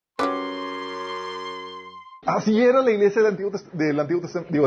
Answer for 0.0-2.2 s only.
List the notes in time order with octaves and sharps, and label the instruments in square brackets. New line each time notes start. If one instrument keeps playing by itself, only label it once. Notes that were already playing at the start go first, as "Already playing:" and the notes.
[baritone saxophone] F#2 [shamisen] F#3 G3 B4 [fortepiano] C#4 D6 [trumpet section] C6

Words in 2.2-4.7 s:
Así era la iglesia del Antiguo, del Antiguo Testamento, digo,